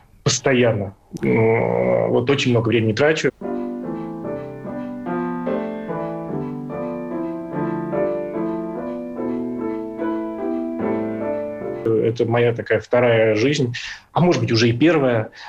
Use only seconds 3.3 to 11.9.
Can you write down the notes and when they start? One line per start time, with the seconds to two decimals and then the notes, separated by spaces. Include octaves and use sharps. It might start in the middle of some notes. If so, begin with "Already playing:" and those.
3.41 G3 B3 D4 F4
3.83 E3 A3 C4
4.24 C3 G3 D4 A4 D5
4.64 G3 B3 D4 G4
5.06 F3 B3 F4
5.46 A3 D4 G4 C5
5.88 E3 A3 E4 B4 D5
6.28 D3 G3 B3
6.70 F3 B3 F4 A4 D5
7.10 F3 C4 E4
7.51 D3 F3 A3 E4
7.92 G3 D4 F4 A4 D5
8.34 F3 A3 E4
8.75 B3 F4 B4 D5
9.15 B2 B3 E4 A4 C5
9.56 A3 E4 A4
9.98 A3 E4 B4
10.38 B3 E4 G4
10.79 A2 G3 C4 E4 A4
11.20 A3 D4 A4 D5
11.61 C3 G3 D4 F4 A4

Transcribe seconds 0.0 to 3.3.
постоянно. Вот очень много времени трачу.